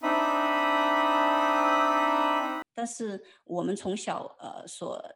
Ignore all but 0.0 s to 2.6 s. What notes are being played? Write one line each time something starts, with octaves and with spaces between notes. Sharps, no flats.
C4 D4 D#4 E5 B5 D#6